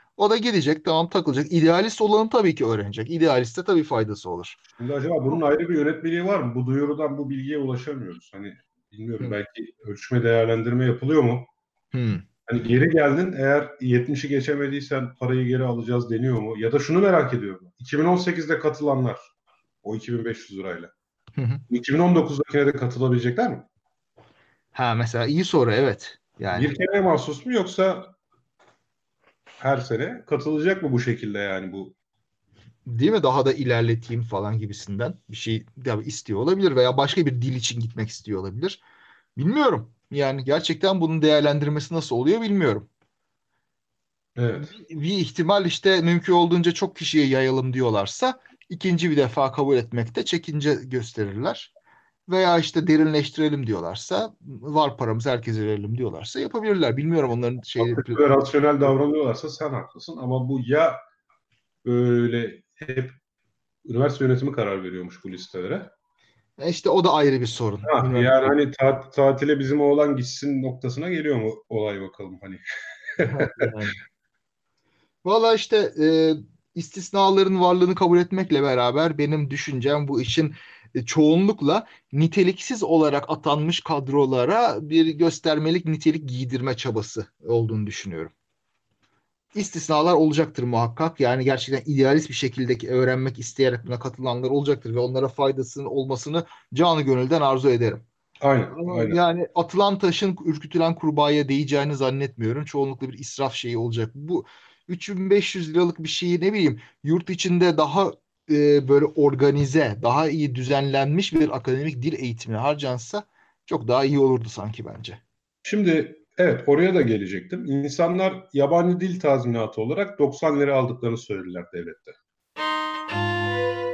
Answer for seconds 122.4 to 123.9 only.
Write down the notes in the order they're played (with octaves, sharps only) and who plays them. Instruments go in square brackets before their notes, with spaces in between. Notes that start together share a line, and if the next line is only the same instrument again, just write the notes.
[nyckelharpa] D#4 C6
[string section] G#2 A5 [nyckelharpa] F4
[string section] B4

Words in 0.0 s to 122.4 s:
O da gidecek tamam takılacak. İdealist olanı tabii ki öğrenecek. İdealiste tabii faydası olur. Şimdi acaba bunun ayrı bir yönetmeliği var mı? Bu duyurudan bu bilgiye ulaşamıyoruz. Hani bilmiyorum hmm. belki ölçme değerlendirme yapılıyor mu? Hmm. Hani geri geldin eğer 70'i geçemediysen parayı geri alacağız deniyor mu? Ya da şunu merak ediyorum. 2018'de katılanlar o 2500 lirayla. Hı hı. 2019'dakine de katılabilecekler mi? Ha mesela iyi soru evet. Yani. Bir kere mahsus mu yoksa her sene katılacak mı bu şekilde yani bu? Değil mi? Daha da ilerleteyim falan gibisinden bir şey istiyor olabilir veya başka bir dil için gitmek istiyor olabilir. Bilmiyorum. Yani gerçekten bunun değerlendirmesi nasıl oluyor bilmiyorum. Evet. Bir ihtimal işte mümkün olduğunca çok kişiye yayalım diyorlarsa ikinci bir defa kabul etmekte çekince gösterirler. Veya işte derinleştirelim diyorlarsa var paramız herkese verelim diyorlarsa yapabilirler. Bilmiyorum onların şeyi. Rasyonel davranıyorlarsa sen haklısın ama bu ya böyle hep üniversite yönetimi karar veriyormuş bu listelere e işte o da ayrı bir sorun. Ha, yani hani ta- tatile bizim oğlan gitsin noktasına geliyor mu olay bakalım hani. yani. Valla işte e, istisnaların varlığını kabul etmekle beraber benim düşüncem bu işin e, çoğunlukla niteliksiz olarak atanmış kadrolara bir göstermelik nitelik giydirme çabası olduğunu düşünüyorum istisnalar olacaktır muhakkak. Yani gerçekten idealist bir şekilde öğrenmek isteyerek buna katılanlar olacaktır ve onlara faydasının olmasını canı gönülden arzu ederim. Aynen, aynen. Yani atılan taşın ürkütülen kurbağaya değeceğini zannetmiyorum. Çoğunlukla bir israf şeyi olacak. Bu 3500 liralık bir şeyi ne bileyim yurt içinde daha e, böyle organize, daha iyi düzenlenmiş bir akademik dil eğitimi harcansa çok daha iyi olurdu sanki bence. Şimdi Evet oraya da gelecektim. İnsanlar yabancı dil tazminatı olarak 90 lira aldıklarını söylediler devlette.